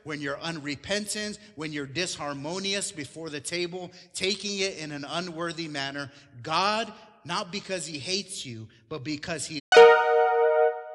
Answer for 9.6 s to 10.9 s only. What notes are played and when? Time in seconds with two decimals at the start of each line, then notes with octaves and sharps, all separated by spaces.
9.72 A#4 D#5 F#5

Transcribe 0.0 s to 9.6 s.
when you're unrepentant, when you're disharmonious before the table, taking it in an unworthy manner, God, not because he hates you, but because he